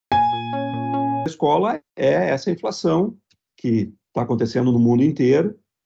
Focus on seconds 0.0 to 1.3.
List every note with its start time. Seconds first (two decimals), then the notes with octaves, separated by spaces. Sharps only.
0.12 A#2 G#5
0.33 A#2
0.53 C#4
0.73 A#2
0.94 C#4